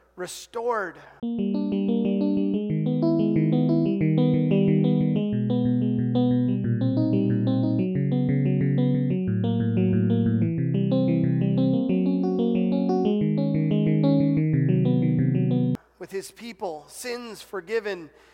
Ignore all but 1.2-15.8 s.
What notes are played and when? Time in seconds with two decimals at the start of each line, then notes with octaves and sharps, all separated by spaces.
1.23 A#3
1.39 G3
1.54 D4
1.72 G3
1.88 A#3
2.05 G3
2.21 D4
2.37 G3
2.54 G#3
2.70 D#3
2.86 B3
3.02 E4
3.19 G#3
3.36 D#3
3.52 B3
3.69 E4
3.86 G3
4.01 D#3
4.18 B3
4.34 D#3
4.51 G3
4.68 D#3
4.84 B3
5.01 D#3
5.16 G#3
5.33 B2
5.50 B3
5.65 B2
5.81 G#3
5.98 B2
6.15 B3
6.31 B2
6.48 G3
6.64 A#2
6.81 C4
6.97 D#4
7.13 G3
7.30 A#2
7.47 C4
7.63 D#4
7.79 F#3
7.95 C#3
8.12 B3
8.29 C#3
8.45 F#3
8.61 C#3
8.78 B3
8.95 C#3
9.10 F#3
9.27 A2
9.44 A#3
9.60 A2
9.77 F#3
9.93 A2
10.10 A#3
10.26 A2
10.42 E3
10.58 C3
10.74 G3
10.91 C4
11.08 E3
11.24 C3
11.41 G3
11.58 C4
11.73 A#3
11.89 F#3
12.06 C#4
12.23 F#4
12.39 A#3
12.55 F#3
12.72 C#4
12.89 F#4
13.05 G#3
13.21 D#3
13.38 C#4
13.54 D#3
13.71 G#3
13.86 D#3
14.03 C#4
14.20 D#3
14.37 D#3
14.53 C3
14.69 F#3
14.85 B3
15.02 D#3
15.19 C3
15.35 F#3
15.51 B3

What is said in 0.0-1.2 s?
restored